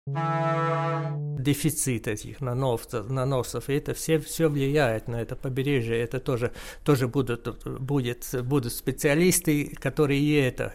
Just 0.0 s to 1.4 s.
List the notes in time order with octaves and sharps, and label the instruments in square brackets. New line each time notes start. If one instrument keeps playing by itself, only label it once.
[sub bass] C#3
[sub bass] D3 [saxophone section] E3